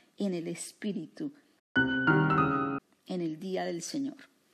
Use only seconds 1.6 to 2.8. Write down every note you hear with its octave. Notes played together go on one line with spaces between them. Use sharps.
C3 F#6
D#3 G3 F6
E6
C#3 D#6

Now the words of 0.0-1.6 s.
en el Espíritu